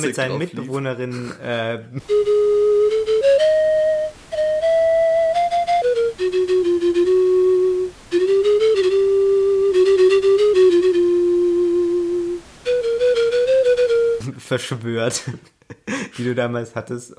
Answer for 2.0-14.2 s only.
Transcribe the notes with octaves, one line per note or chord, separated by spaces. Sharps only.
G#4
G#4
A4
A4
C#5
D#5
E5
D#5
E5
F5
F5
F5
B4
A#4
F#4
F#4
F#4
F4
F4
F4
F#4
F4
F#4
G4
G#4
A4
G4
F#4
G4
F#4
G4
F#4
G4
G4
G#4
F#4
F4
F#4
F4
B4
A#4
B4
A#4
B4
C5
B4
B4
A#4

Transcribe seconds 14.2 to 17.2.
verschwört, die du damals hattest.